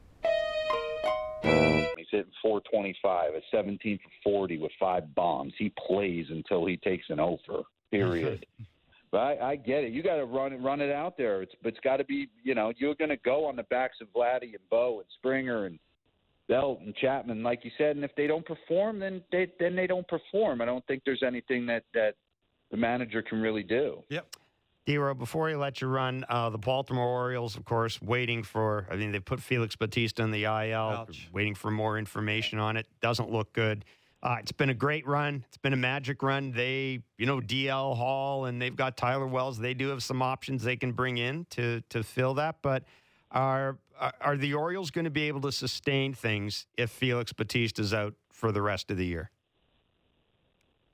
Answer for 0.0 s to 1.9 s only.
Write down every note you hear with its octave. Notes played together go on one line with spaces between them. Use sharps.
D#5 E5
A#4 C6
D#5 F#5 C6
D#2 A2 B4 E5 D7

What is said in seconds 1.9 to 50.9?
He's hitting 425 at 17 for 40 with five bombs. He plays until he takes an over. Period. but I, I get it. You got to run it, run it out there. It's but it's got to be. You know, you're going to go on the backs of Vladdy and Bo and Springer and Belt and Chapman, like you said. And if they don't perform, then they then they don't perform. I don't think there's anything that that the manager can really do. Yep. Dero, before he let you run, uh, the Baltimore Orioles, of course, waiting for. I mean, they put Felix Bautista in the IL, Ouch. waiting for more information on it. Doesn't look good. Uh, it's been a great run. It's been a magic run. They, you know, DL Hall and they've got Tyler Wells. They do have some options they can bring in to to fill that. But are are the Orioles going to be able to sustain things if Felix Bautista's out for the rest of the year?